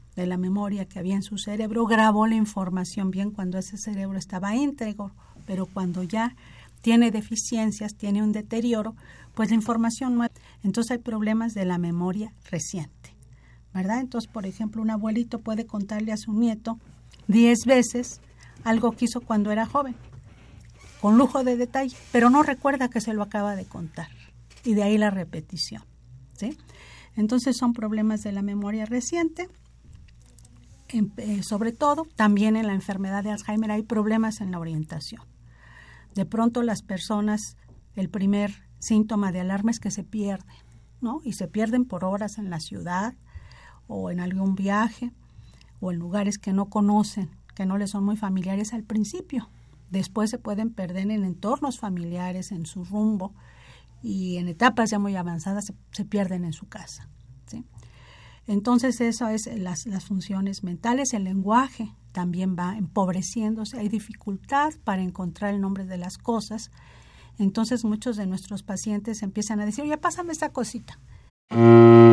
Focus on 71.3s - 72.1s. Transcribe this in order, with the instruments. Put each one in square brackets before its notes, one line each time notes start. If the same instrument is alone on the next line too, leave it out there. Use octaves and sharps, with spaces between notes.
[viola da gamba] A#2